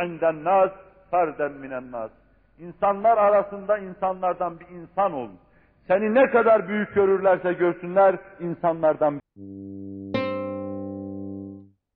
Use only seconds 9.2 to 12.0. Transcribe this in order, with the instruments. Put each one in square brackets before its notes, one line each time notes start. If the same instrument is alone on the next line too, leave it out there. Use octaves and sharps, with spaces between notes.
[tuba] G2
[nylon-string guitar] C4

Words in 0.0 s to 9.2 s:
inden nas, ferden minen nas. İnsanlar arasında insanlardan bir insan ol. Seni ne kadar büyük görürlerse görsünler, insanlardan